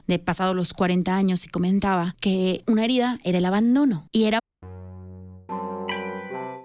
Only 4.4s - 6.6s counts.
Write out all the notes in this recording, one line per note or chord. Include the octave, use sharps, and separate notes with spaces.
F#2
F#2 F#3 G3 C4 A5 C6
B4 G5 B5
C3 G4 A5